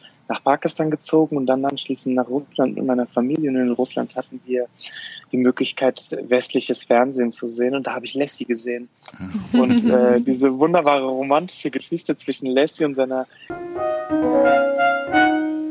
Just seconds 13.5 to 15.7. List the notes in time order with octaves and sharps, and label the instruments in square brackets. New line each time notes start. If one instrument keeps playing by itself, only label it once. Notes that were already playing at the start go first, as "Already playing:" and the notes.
Already playing: [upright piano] F4
[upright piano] F#4 [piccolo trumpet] D#5
[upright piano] D#4
B3
C#4
[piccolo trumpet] F5
F5
[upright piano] F4
[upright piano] D#4 [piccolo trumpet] F#5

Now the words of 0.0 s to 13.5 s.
nach Pakistan gezogen und dann anschließend nach Russland mit meiner Familie. Und in Russland hatten wir die Möglichkeit, westliches Fernsehen zu sehen. Und da habe ich Lassie gesehen. Mhm. Und äh, diese wunderbare romantische Geschichte zwischen Lassie und seiner